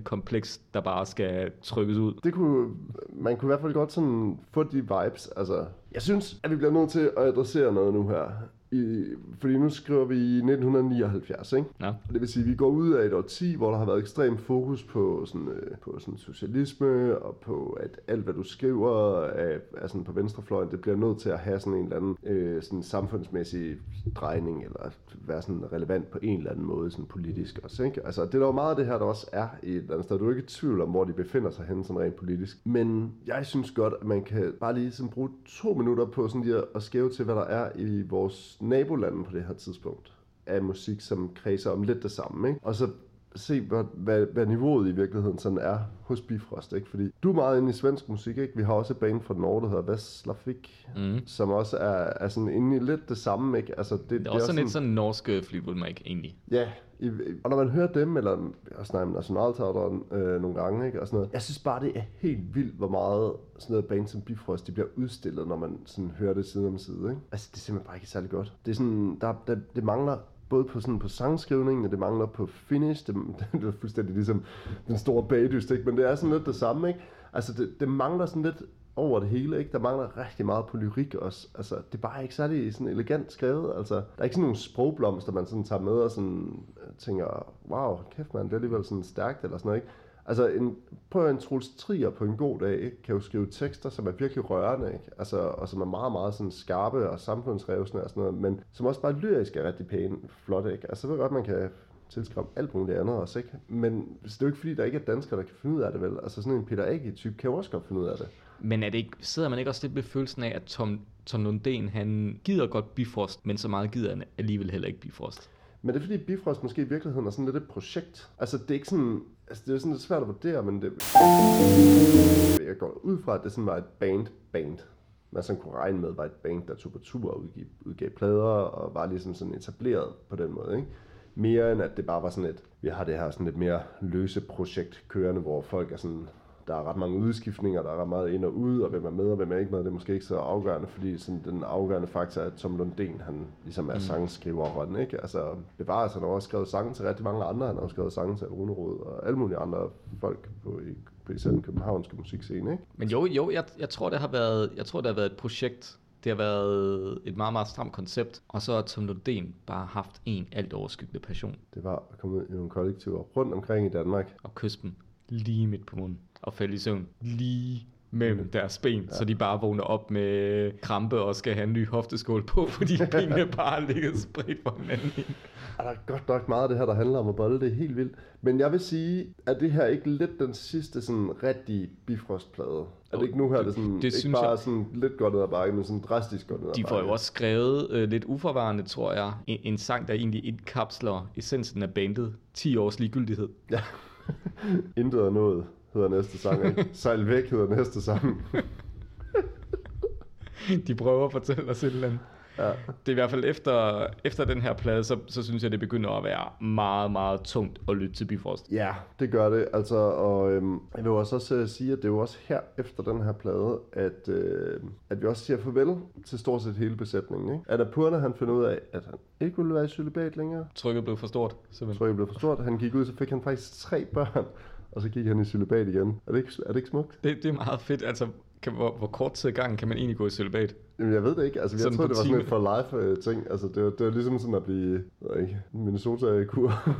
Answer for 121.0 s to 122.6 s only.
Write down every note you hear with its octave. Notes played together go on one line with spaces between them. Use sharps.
G5
F3 F5 A5
A3
G2
D3
D#3
F2